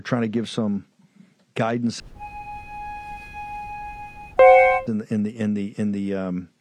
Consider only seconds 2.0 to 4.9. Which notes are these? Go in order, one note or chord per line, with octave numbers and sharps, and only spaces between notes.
G#5
C5 F#5 G5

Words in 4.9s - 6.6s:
in the in the in the in the um,